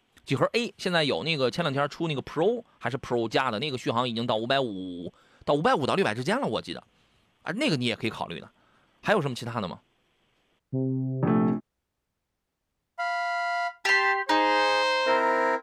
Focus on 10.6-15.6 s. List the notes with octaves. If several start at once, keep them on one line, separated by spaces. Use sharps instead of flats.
C3
A#1 A3
F5 B5
G4 A5 C6
D#4 G#4 C5
C4 E4 A#4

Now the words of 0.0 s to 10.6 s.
几何 A 现在有那个前两天出那个 Pro 还是 Pro 加的那个续航已经到五百五 到五百五到六百之间了，我记得，啊，那个你也可以考虑的。还有什么其他的吗？